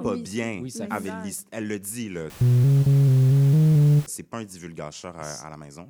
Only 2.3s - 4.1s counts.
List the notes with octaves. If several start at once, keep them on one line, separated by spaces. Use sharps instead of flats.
B2
C#3
C#3
C3
C#3
D#3
D3